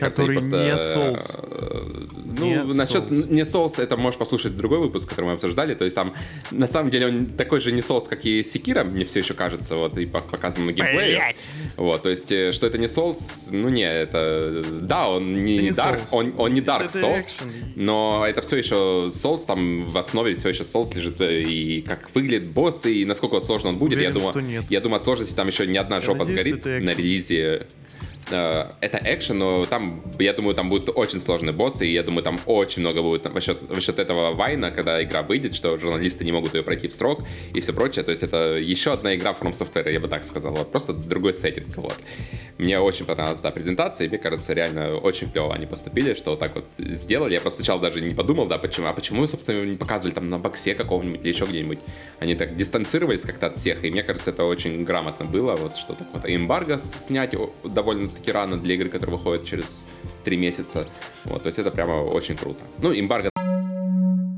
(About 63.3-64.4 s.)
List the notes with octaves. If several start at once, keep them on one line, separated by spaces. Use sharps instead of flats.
F#3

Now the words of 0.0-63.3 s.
кажется, они просто... не Souls. Ну, не насчет Souls. не Souls, это можешь послушать другой выпуск, который мы обсуждали. То есть там, на самом деле, он такой же не Souls, как и Секира, мне все еще кажется, вот, и показан на геймплее. Вот, то есть, э, что это не Souls, ну, не, это... Да, он не, не Dark, он, он не Dark это Souls, но это все еще Souls, там в основе все еще Souls лежит, э, и как выглядит босс, и насколько сложно он будет, Уверен, я думаю, я думаю, от сложности там еще ни одна я жопа надеюсь, сгорит на релизе э, это экшен, но там, я думаю, там будут очень сложные боссы, и я думаю, там очень много будет там, счет, за счет этого вайна, когда игра выйдет, что журналисты не могут ее пройти в срок и все прочее. То есть это еще одна игра From Software, я бы так сказал. Вот, просто другой сеттинг. Вот. Мне очень понравилась эта презентация, и мне кажется, реально очень клево они поступили, что вот так вот сделали. Я просто сначала даже не подумал, да, почему, а почему, собственно, не показывали там на боксе какого-нибудь или еще где-нибудь. Они так дистанцировались как-то от всех, и мне кажется, это очень грамотно было, вот что так вот эмбарго снять довольно-таки рано для игры, которая выходит через три месяца. Вот, то есть это прямо очень круто. Ну, эмбарго